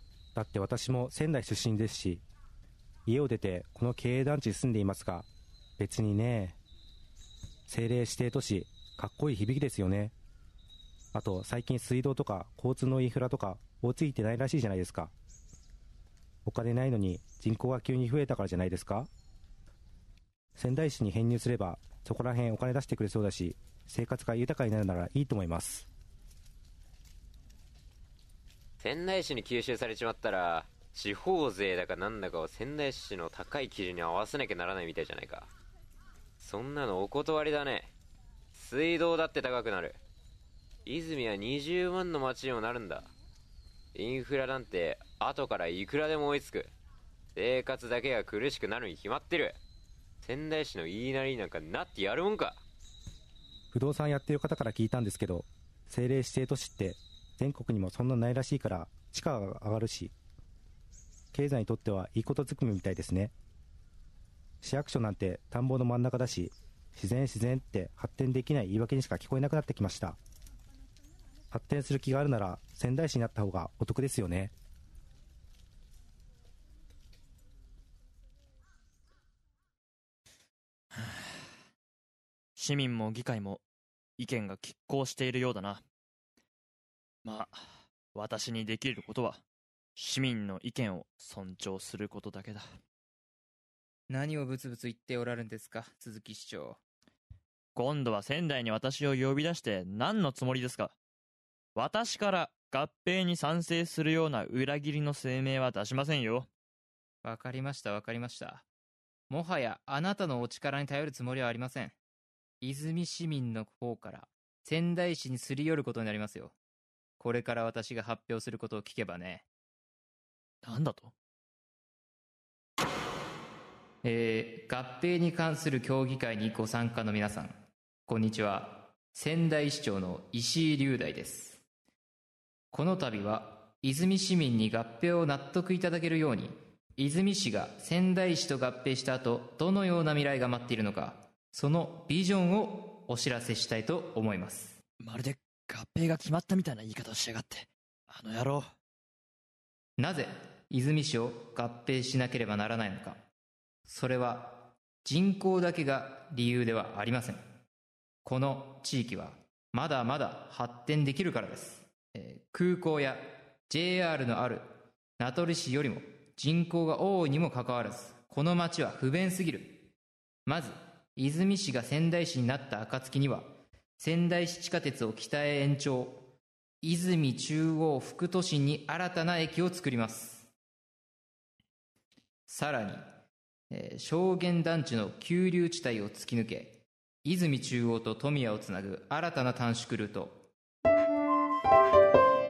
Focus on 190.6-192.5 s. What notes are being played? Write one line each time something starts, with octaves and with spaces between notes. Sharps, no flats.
D4 E5
D4
C6
C6
G5
G4 E5
G4 D5
C5 C6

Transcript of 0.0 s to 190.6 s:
だって私も仙台出身ですし家を出てこの経営団地に住んでいますが別にね政令指定都市かっこいい響きですよね。あと最近水道とか交通のインフラとか追いついてないらしいじゃないですか。お金ないのに人口が急に増えたからじゃないですか。仙台市に編入すればそこら辺お金出してくれそうだし生活が豊かになるならいいと思います。仙台市に吸収されちまったら地方税だかなんだかを仙台市の高い基準に合わせなきゃならないみたいじゃないか。そんなのお断りだね。水道だって高くなる。泉は20万の町にもなるんだ。インフラなんて後からいくらでも追いつく。生活だけが苦しくなるに決まってる。仙台市の言いなりなんかなってやるもんか。不動産やってる方から聞いたんですけど政令指定都市って全国にもそんなないらしいから地価が上がるし経済にとってはいいことずくめみたいですね。市役所なんて田んぼの真ん中だし自然自然って発展できない言い訳にしか聞こえなくなってきました。発展する気があるなら仙台市になった方がお得ですよね。市民も議会も意見が拮抗しているようだな。まあ私にできることは市民の意見を尊重することだけだ。何をブツブツ言っておられるんですか鈴木市長。今度は仙台に私を呼び出して何のつもりですか私から合併に賛成するような裏切りの声明は出しませんよ。わかりましたわかりました。もはやあなたのお力に頼るつもりはありません。泉市民の方から仙台市にすり寄ることになりますよ。これから私が発表することを聞けばね。なんだと？えー、合併に関する協議会にご参加の皆さんこんにちは。仙台市長の石井龍大ですこの度は泉市民に合併を納得いただけるように泉市が仙台市と合併した後どのような未来が待っているのかそのビジョンをお知らせしたいと思いますまるで合併が決まったみたいな言い方をしやがって。あの野郎。なぜ泉市を合併しなければならないのかそれは人口だけが理由ではありませんこの地域はまだまだ発展できるからです、えー空港や JR のある 名取市よりも人口が多いにもかかわらずこの町は不便すぎる。まず和泉市が仙台市になった暁には仙台市地下鉄を北へ延長。和泉中央副都心に新たな駅を作ります。さらに、えー証言団地の急流地帯を突き抜け泉中央と富谷をつなぐ新たな短縮ルート。